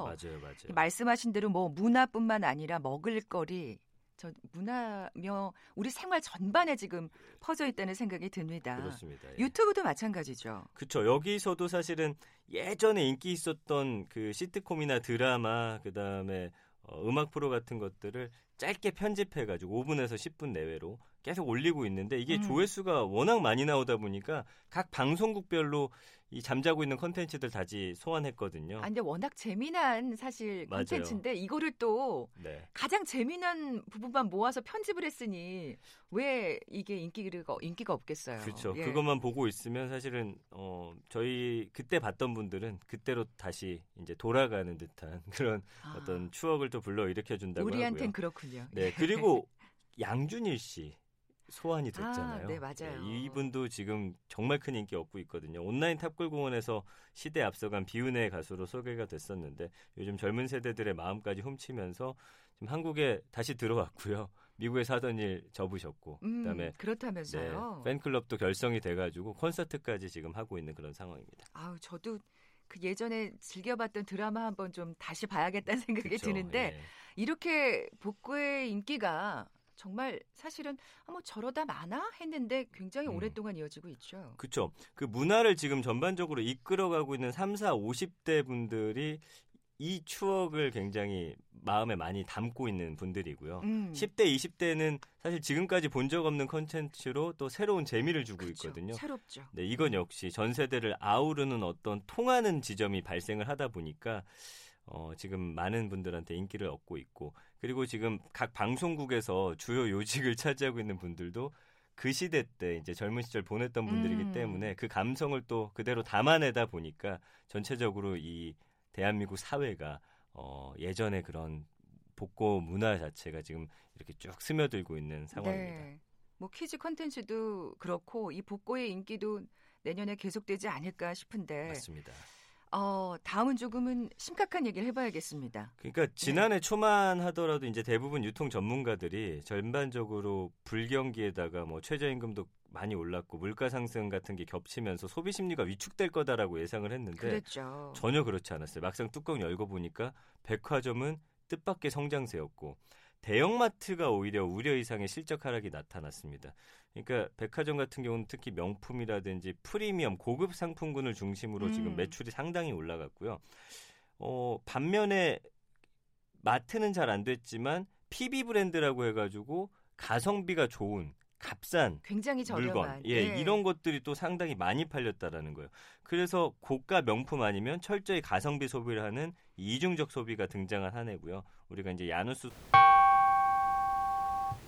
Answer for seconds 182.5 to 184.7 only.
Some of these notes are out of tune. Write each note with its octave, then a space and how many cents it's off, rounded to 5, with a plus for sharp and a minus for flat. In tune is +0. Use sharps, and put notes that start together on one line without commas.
G5 +0 C#6 +0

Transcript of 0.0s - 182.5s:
맞아요, 맞아요. 말씀하신 대로 뭐 문화뿐만 아니라 먹을거리 저 문화며 우리 생활 전반에 지금 퍼져 있다는 생각이 듭니다. 그렇습니다. 예. 유튜브도 마찬가지죠. 그쵸. 여기서도 사실은 예전에 인기 있었던 그 시트콤이나 드라마, 그 다음에 어, 음악 프로 같은 것들을 짧게 편집해가지고 5분에서 10분 내외로 계속 올리고 있는데 이게 음. 조회수가 워낙 많이 나오다 보니까 각 방송국별로 이 잠자고 있는 컨텐츠들 다시 소환했거든요. 아, 근데 워낙 재미난 사실 맞아요. 콘텐츠인데 이거를 또 네. 가장 재미난 부분만 모아서 편집을 했으니 왜 이게 인기가 인기가 없겠어요. 그렇죠. 예. 그것만 보고 있으면 사실은 어 저희 그때 봤던 분들은 그때로 다시 이제 돌아가는 듯한 그런 아, 어떤 추억을 또 불러 일으켜 준다고 우리한텐 하고요. 그렇군요. 네, 그리고 양준일 씨 소환이 됐잖아요. 아, 네, 맞아요. 이분도 지금 정말 큰 인기 얻고 있거든요. 온라인 탑골 공원에서 시대 앞서간 비운의 가수로 소개가 됐었는데 요즘 젊은 세대들의 마음까지 훔치면서 지금 한국에 다시 들어왔고요. 미국에서 하던 일 접으셨고 음, 그다음에 네, 그렇다면서요. 팬클럽도 결성이 돼 가지고 콘서트까지 지금 하고 있는 그런 상황입니다. 아우 저도 그 예전에 즐겨봤던 드라마 한번 좀 다시 봐야겠다는 생각이 그쵸? 드는데 예. 이렇게 복고의 인기가 정말 사실은 아, 뭐 저러다 많아 했는데 굉장히 음. 오랫동안 이어지고 있죠. 그렇죠. 그 문화를 지금 전반적으로 이끌어가고 있는 3, 4, 50대 분들이 이 추억을 굉장히 마음에 많이 담고 있는 분들이고요. 음. 10대, 20대는 사실 지금까지 본적 없는 컨텐츠로 또 새로운 재미를 주고 그쵸. 있거든요. 새롭죠. 네, 이건 역시 전 세대를 아우르는 어떤 통하는 지점이 발생을 하다 보니까 어, 지금 많은 분들한테 인기를 얻고 있고 그리고 지금 각 방송국에서 주요 요직을 차지하고 있는 분들도 그 시대 때 이제 젊은 시절 보냈던 분들이기 음. 때문에 그 감성을 또 그대로 담아내다 보니까 전체적으로 이 대한민국 사회가 어, 예전에 그런 복고 문화 자체가 지금 이렇게 쭉 스며들고 있는 상황입니다. 네. 뭐 퀴즈 컨텐츠도 그렇고 이 복고의 인기도 내년에 계속되지 않을까 싶은데 맞습니다. 어, 다음은 조금은 심각한 얘기를 해봐야겠습니다. 그러니까 지난해 초만 하더라도 이제 대부분 유통 전문가들이 전반적으로 불경기에다가 뭐 최저임금도 많이 올랐고 물가 상승 같은 게 겹치면서 소비 심리가 위축될 거다라고 예상을 했는데 그랬죠. 전혀 그렇지 않았어요. 막상 뚜껑 열고 보니까 백화점은 뜻밖의 성장세였고 대형마트가 오히려 우려 이상의 실적 하락이 나타났습니다. 그러니까 백화점 같은 경우는 특히 명품이라든지 프리미엄 고급 상품군을 중심으로 음. 지금 매출이 상당히 올라갔고요. 어, 반면에 마트는 잘안 됐지만 PB 브랜드라고 해가지고 가성비가 좋은 값싼 굉장히 물건, 저렴한. 예, 네. 이런 것들이 또 상당히 많이 팔렸다라는 거예요. 그래서 고가 명품 아니면 철저히 가성비 소비를 하는 이중적 소비가 등장한 한 해고요. 우리가 이제 야누스